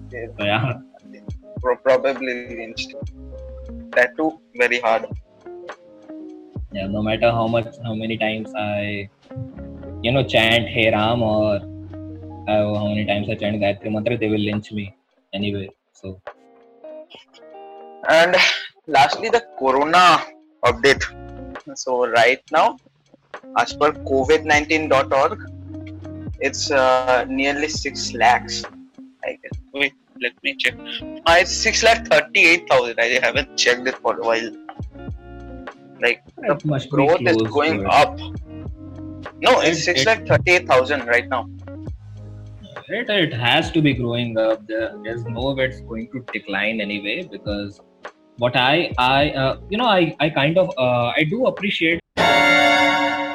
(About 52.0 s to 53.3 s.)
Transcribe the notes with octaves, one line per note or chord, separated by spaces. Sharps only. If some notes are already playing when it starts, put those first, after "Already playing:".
D4 C#5 F5 F#5 A#5 A6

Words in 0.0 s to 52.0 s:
So, yeah, Pro- probably lynched. That too, very hard. yeah. No matter how much, how many times I, you know, chant Hey Ram or uh, how many times I chant Gayatri Mantra, they will lynch me anyway. So And lastly, the Corona update. So right now, as per COVID19.org, it's uh, nearly six lakhs. I guess. Wait, let me check. Uh, it's six lakh thirty-eight thousand. I haven't checked it for a while. Like the growth is going up. No, it's It- six lakh thirty-eight thousand right now. It, it has to be growing up. There's no way it's going to decline anyway because what I I uh, you know I I kind of uh, I do appreciate.